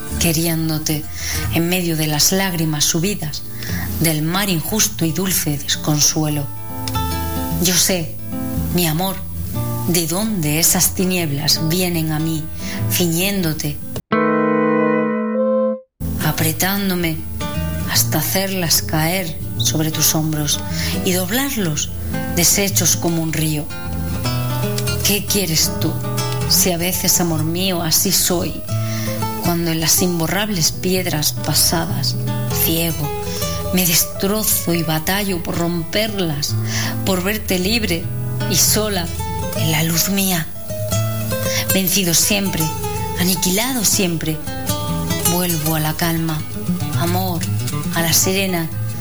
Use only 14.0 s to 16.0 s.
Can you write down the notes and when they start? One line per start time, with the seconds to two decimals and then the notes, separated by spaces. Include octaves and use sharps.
14.12 D#3 A3 B4 D#5 C6
15.35 C5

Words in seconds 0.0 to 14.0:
queriéndote en medio de las lágrimas subidas del mar injusto y dulce desconsuelo. Yo sé, mi amor, de dónde esas tinieblas vienen a mí, ciñéndote,